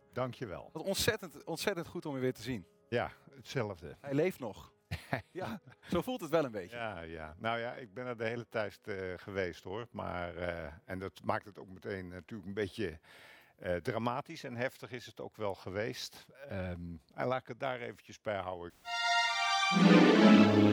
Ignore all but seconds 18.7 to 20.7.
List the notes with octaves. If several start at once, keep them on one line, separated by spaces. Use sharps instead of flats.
F5 A#5
G5 D6
F3 G3 G#3 B3 D4 D#4
G#3 A3 C#4 E4 A4
G#2